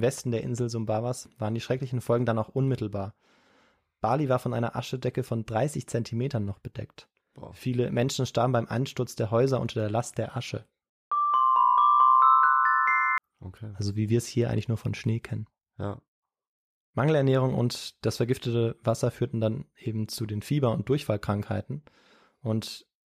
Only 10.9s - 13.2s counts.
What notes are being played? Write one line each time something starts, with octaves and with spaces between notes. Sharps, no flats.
D6
C6
B5
D6
C6
E6
F#6
A6
C7